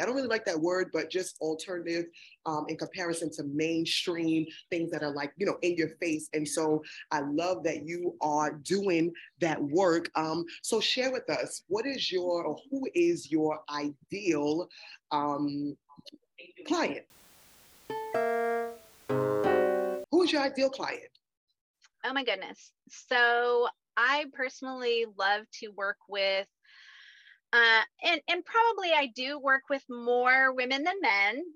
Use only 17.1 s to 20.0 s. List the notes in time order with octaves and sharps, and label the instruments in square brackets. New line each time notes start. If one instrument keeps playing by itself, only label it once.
[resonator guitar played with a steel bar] A4
[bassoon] A#3 [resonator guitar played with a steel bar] E5
[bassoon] G#2 [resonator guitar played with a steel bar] C3
[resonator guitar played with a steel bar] G3 [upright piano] C4 F#4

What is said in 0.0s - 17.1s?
I don't really like that word but just alternative um, in comparison to mainstream things that are like you know in your face. And so i love that you are doing that work. Um, so share with us what is your or who is your ideal um, client?